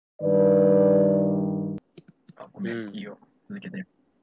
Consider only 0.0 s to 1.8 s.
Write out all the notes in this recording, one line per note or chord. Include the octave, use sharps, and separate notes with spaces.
G2 D#3 G3 B4 D5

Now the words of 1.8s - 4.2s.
あ、ごめん、うん。いいよ。続けて。